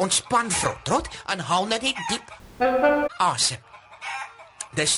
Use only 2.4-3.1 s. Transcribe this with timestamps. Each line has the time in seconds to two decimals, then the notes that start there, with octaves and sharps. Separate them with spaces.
2.61 B3
2.65 C4
2.83 D4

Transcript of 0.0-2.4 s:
ontspan vrot, en haal net diep